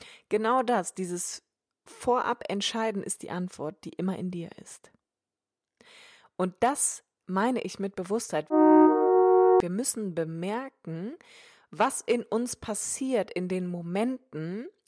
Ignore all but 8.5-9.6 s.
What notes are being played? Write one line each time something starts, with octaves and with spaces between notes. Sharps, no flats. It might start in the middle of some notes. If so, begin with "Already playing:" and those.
Already playing: D#4 F#4
F#4 A#4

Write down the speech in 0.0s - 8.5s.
Genau das, dieses Vorab entscheiden ist die Antwort, die immer in dir ist. Und das meine ich mit Bewusstheit.